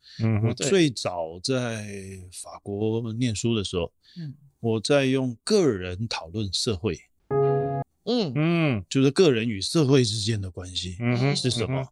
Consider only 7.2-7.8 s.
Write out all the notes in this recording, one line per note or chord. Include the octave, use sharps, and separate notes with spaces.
C#3 G#4
B3
C#3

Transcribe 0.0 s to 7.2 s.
嗯，我最早在法国念书的时候，嗯，我在用个人讨论社会，